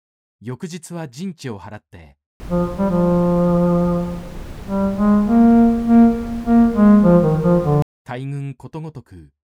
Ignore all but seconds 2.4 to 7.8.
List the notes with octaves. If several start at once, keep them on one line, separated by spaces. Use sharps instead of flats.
F3
G3
F3
G3
G#3
A#3
A#3
A#3
G#3
F3
D#3
F3
D3